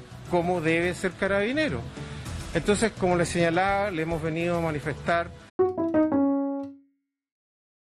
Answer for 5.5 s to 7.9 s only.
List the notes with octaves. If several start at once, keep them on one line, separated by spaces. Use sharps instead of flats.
F#4
E4
D#4
C#4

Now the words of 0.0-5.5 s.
como debe ser carabinero. Entonces, como les señalaba, le hemos venido a manifestar